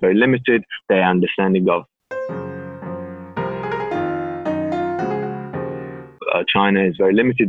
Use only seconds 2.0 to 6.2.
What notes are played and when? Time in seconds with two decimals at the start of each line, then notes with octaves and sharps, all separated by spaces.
2.11 C5
2.29 F#2 C#3 F3
2.82 F#2 F3
3.36 C2 C3 F3 A#4
3.63 G#4
3.72 A#4
3.80 G#4
3.91 F2 D#3 F4
4.45 F#2 D#3 D#4
4.72 F4
4.98 C#2 C#3 F3 F#4
5.10 G#4
5.22 F#4
5.53 D#2 C#3 F3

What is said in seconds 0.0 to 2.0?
very limited. Their understanding of